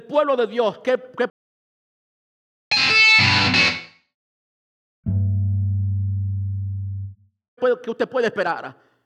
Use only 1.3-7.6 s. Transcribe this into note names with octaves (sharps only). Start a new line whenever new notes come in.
C4 G#5
A4
G2 B2
E2 F#4
G2 F#3 A3